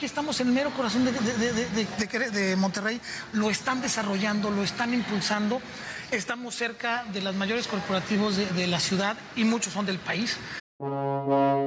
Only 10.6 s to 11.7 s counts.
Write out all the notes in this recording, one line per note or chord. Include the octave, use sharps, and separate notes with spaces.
C#3
C#3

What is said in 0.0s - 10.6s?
estamos en el mero corazón de, de- de Monterrey, lo están desarrollando, lo están impulsando, estamos cerca de los mayores corporativos de, de la ciudad y muchos son del país.